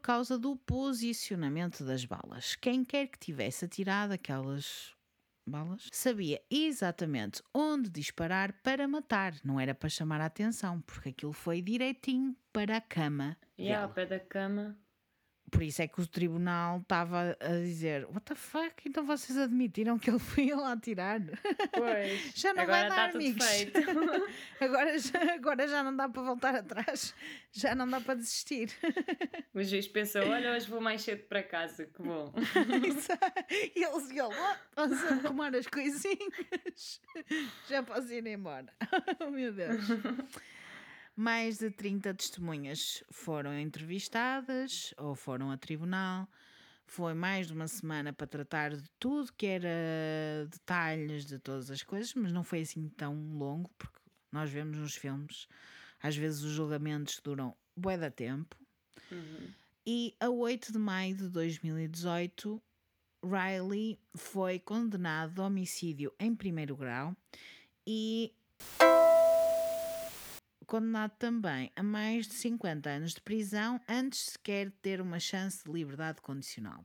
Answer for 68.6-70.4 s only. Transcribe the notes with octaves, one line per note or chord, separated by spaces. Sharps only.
C4 E4 E5